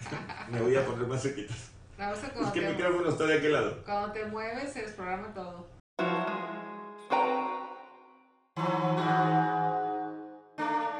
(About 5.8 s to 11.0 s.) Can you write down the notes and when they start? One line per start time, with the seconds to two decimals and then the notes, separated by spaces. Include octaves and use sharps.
5.99 F3 F#3 E4 F#4
6.27 G#3
7.10 C4 F#4 B4 G5 A#5
8.56 D#3 F3
8.97 G#2 D#3 F#4
10.58 A3 D4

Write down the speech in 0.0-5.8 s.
Me voy a poner más cerquitas. No, o sea, Es que el micrófono está de aquel lado. cuando te mueves se desprograma todo.